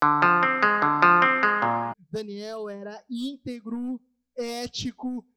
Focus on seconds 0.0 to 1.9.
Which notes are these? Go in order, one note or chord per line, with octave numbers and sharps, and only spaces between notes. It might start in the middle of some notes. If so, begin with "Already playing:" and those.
D3
F3
C4
G#3
D3
F3
C4
G#3
A#2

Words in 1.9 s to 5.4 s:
Daniel era íntegro, ético